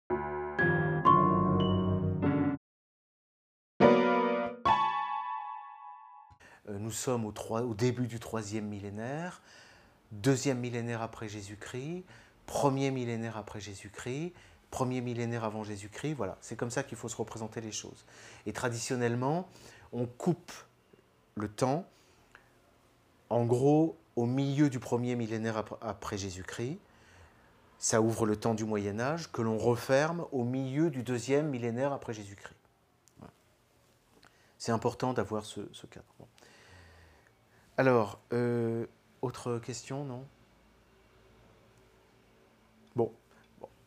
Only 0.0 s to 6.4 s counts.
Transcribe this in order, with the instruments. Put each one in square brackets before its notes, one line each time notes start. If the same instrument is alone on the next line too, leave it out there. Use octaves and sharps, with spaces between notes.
[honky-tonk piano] D2
[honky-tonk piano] G1 F2 [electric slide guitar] D#3 F4 G4 [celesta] G#6
[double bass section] G1 F#2 D#3 [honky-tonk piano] A2 D3 [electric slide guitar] F4 [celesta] C6 C#6
[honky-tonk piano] F#7
[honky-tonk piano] B2 D3 G#3 [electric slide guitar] C#4 D4
[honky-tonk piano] F#3 A#3 B3 A#4 B4 D5
G#5 A5 B5 C#6